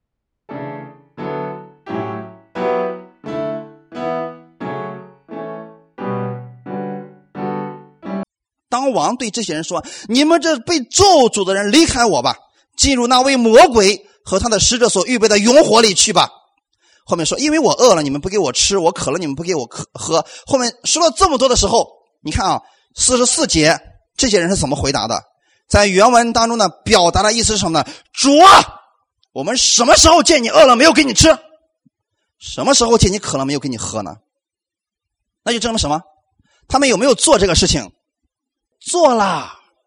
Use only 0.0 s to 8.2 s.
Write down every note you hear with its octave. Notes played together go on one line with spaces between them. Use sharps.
C#3 E3 A3 D4 A4
D3 F#3 B3 E4 A4
A2 F#3 C#4 E4 G4
F#3 B3 E4 G4 B4
D3 A3 E4
E3 B3 E4
C#3 F#3 A3 C#4
E3 A3 C#4
B2 G3 C#4 G4 B4
D3 G3 C#4 F#4 B4
D3 G3 B3 F#4 A4
G3 C#4 E4